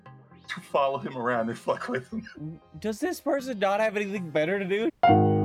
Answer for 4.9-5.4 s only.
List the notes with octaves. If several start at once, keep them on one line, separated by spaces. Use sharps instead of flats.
F5
G#1 G#2 D#3 F#5